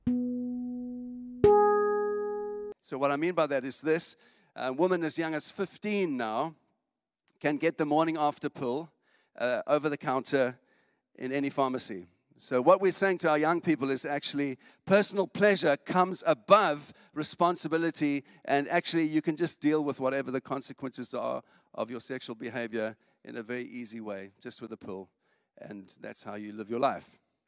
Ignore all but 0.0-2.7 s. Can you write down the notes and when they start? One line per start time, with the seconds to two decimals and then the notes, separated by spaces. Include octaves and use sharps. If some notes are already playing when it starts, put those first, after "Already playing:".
0.07 B3
1.44 G#4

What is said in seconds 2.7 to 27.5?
So, what I mean by that is this a woman as young as 15 now can get the morning after pill uh, over the counter in any pharmacy. So, what we're saying to our young people is actually personal pleasure comes above responsibility, and actually, you can just deal with whatever the consequences are of your sexual behavior in a very easy way, just with a pill and that's how you live your life.